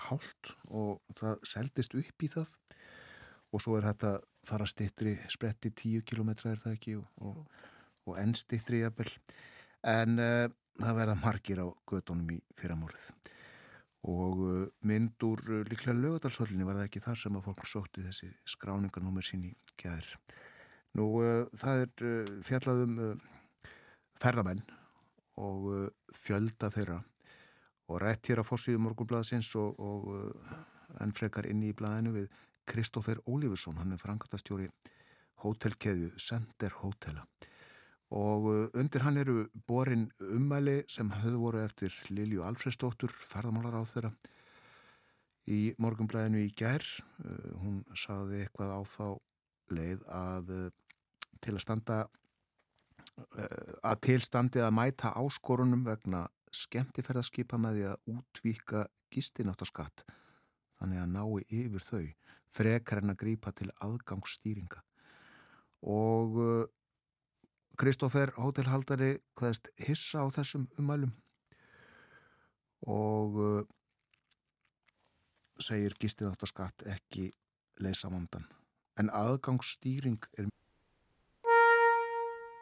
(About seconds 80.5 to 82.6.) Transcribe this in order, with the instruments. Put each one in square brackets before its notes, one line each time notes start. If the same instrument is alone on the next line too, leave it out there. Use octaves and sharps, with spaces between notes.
[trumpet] A#4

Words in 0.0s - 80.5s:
hálft og það seldist upp í það. Og svo er þetta fara stittri spretti tíu kilometra er það ekki? Og, og, og enn stittri jafnvel. En uh, það verða margir á gödunum í fyrramórið og uh, mynd úr uh, líklega lögadalsvöllinni var það ekki þar sem að fólk sótti þessi skráningarnúmer sín í gæðir nú það er fjallaðum ferðamenn og fjölda þeirra. Og rætt hér á fórsíðu morgunblæðsins og, og uh, enn frekar inni í blæðinu við Kristófer Ólífursson, hann er frangastastjóri hótelkeðu Sender Hótela og uh, undir hann eru borin ummæli sem höfðu voru eftir Lilju Alfredsdóttur, ferðamálar á þeirra í morgunblæðinu í gær. Uh, hún saði eitthvað á þá leið að til að standa að tilstandi að mæta áskorunum vegna skemmtiferðarskipa með því að útvíka gistináttaskatt þannig að nái yfir þau frekar en að grípa til aðgangsstýringa. Og uh, Kristófer hótelhaldari hvaðist hissa á þessum umælum og uh, segir gistináttaskatt ekki leysa vandan en aðgangsstýring er